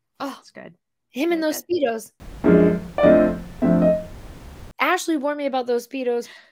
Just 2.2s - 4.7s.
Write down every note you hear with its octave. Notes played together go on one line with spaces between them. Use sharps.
F#2 D3 F3 G#3
D5
F2 D3 F3 A3 C4 D#5
F2 D3 F3 A3 C4 E5
D#5